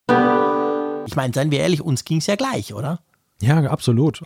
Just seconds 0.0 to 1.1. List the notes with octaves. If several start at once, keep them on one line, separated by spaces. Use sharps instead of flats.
D3 B3 G4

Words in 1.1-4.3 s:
Ich meine, seien wir ehrlich, uns ging es ja gleich, oder? Ja, absolut.